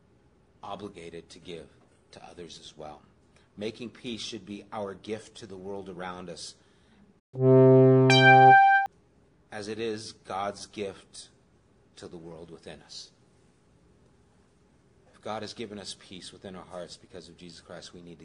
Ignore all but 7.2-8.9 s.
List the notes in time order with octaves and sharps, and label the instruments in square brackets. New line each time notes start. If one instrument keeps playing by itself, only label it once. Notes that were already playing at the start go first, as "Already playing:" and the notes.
[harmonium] C3
[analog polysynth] G5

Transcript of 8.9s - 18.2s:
as it is God's gift to the world within us. God has given us peace within our hearts because of Jesus Christ, we need to